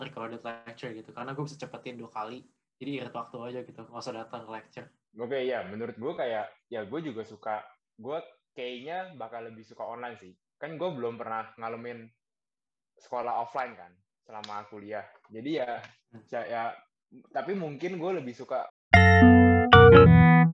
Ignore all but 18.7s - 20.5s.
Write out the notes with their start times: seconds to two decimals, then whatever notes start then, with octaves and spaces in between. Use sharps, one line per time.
18.94 F#2 A4 F5 A#6
19.22 B3
19.73 D1 F#2 B2 A#4 F#5 D6
19.92 F3 C#4 E6
20.06 E3 B3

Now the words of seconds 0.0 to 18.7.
recorded lecture gitu. Karena gue bisa cepetin dua kali. Jadi irit waktu aja gitu nggak usah datang ke lecture. Oke ya, menurut gue kayak ya gue juga suka. Gue kayaknya bakal lebih suka online sih. Kan gue belum pernah ngalamin sekolah offline kan selama kuliah. Jadi ya, Hmm. ya, ya, tapi mungkin gue lebih suka